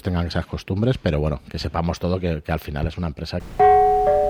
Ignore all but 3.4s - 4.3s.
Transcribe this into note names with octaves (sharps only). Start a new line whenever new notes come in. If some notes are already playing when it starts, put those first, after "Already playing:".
G#4 F#5
D5